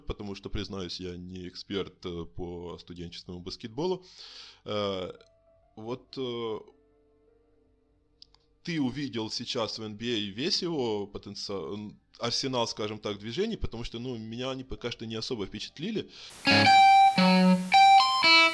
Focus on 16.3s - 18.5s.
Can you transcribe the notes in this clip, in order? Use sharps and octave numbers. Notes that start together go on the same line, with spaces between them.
G#2 C#4
G5
F#3
G5
C6
E4